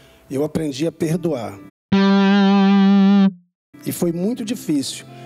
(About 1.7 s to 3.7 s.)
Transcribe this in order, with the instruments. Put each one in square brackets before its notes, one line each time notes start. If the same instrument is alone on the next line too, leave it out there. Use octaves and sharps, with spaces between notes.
[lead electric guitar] G3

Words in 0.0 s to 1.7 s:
eu aprendi a perdoar.